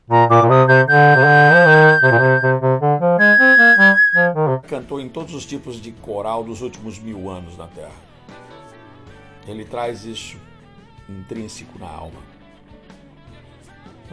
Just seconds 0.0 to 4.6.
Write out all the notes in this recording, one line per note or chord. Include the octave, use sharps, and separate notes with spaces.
A#2 A#5
A#2 D6
A#2
C3 D#6
C3 G6
D3 G6
C3
D3
F3
D#3
C3
A#2
C3
C3
C3
D3
F3
G#3 G#6
C4
A#3
G3
F3
D#3
C3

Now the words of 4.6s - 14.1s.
cantou em todos os tipos de coral dos últimos mil anos na Terra. Ele traz isso intrínseco na alma. É